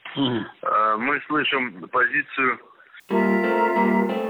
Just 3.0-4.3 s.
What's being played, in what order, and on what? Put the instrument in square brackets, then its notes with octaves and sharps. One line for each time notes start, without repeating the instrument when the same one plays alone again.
[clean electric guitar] G3 A#3 [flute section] F4 A#4 E5 A#5
[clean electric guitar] A3 C4
G3 A#3
A3 C4